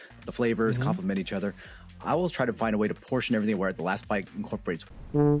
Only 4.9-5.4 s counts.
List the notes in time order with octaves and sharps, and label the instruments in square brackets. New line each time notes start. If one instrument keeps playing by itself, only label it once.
[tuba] D3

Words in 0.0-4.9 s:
the flavors Mm-hmm. complement each other. I will try to find a way to portion everything where the last bite incorporates